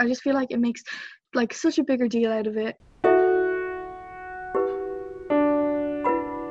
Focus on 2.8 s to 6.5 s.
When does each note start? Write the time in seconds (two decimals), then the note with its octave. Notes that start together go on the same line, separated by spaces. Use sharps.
3.04 E4 F#4 A4 E5
4.55 E4 G4 B4
5.30 D4
6.04 E4 B4 F#5 B5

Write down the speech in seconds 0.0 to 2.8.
I just feel like it makes, like, such a bigger deal out of it.